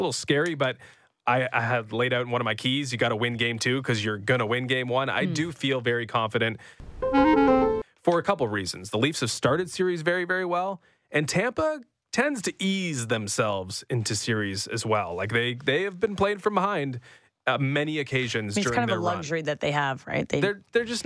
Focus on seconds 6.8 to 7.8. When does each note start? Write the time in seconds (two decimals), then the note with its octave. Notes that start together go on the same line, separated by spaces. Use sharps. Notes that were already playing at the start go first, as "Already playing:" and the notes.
7.02 C5
7.13 C#4
7.17 C5
7.25 D#4
7.33 C#4 A4
7.47 C4 C5
7.62 A4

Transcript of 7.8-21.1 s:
for a couple reasons. The Leafs have started series very, very well, and Tampa tends to ease themselves into series as well. Like they they have been playing from behind uh, many occasions I mean, it's during kind of a run. luxury that they have, right? They, They're they're just